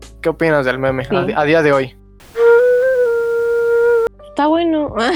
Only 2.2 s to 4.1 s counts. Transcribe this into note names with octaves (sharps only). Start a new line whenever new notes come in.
A#4
B4
C5
B4
A#4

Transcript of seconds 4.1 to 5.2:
Está bueno.